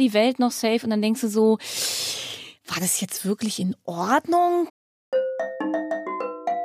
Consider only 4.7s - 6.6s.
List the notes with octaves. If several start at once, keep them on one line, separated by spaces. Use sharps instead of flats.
C5
E5
D#4
E5
E5
F#4
B4
F5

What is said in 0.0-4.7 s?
die Welt noch safe und dann denkst du so, war das jetzt wirklich in Ordnung